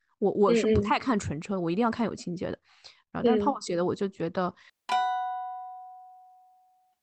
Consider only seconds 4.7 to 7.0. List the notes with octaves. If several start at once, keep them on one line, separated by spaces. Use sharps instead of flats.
F#5 B5